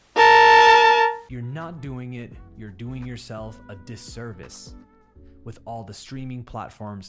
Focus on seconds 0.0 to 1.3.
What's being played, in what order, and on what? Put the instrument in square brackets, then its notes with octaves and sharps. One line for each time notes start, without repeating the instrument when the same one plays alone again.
[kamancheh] A#4 A5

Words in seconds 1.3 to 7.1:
you're not doing it, you're doing yourself a disservice. With all the streaming platforms